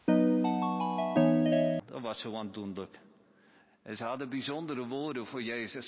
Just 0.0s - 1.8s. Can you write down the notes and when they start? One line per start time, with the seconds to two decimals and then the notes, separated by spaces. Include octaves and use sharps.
0.08 F#3 B3 D#4 B4 D#5
0.44 F#5 A5
0.62 A5 C#6
0.80 G#5 B5
0.98 E5 G#5
1.16 E3 B3 D#4 C#5 E5
1.46 D#5
1.52 C#5 E5